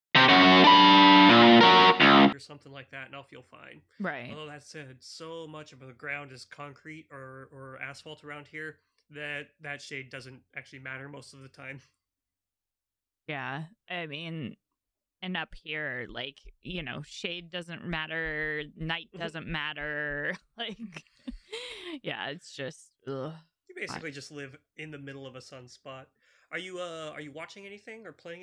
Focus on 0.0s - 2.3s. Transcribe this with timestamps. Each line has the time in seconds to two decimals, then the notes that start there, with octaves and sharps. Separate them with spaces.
0.15 C3 G4
0.29 F#2 F#4
0.64 D4 B5
1.29 A#2
1.61 F#4 A#4
2.00 C#2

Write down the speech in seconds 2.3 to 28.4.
or something like that, and I'll feel fine. Right. Although that said, so much of the ground is concrete or or asphalt around here that that shade doesn't actually matter most of the time. Yeah. I mean, and up here, like, you know, shade doesn't matter, night Mhm. doesn't matter. Like, yeah, it's just, ugh. You basically just live in the middle of a sunspot. Are you uh are you watching anything or playing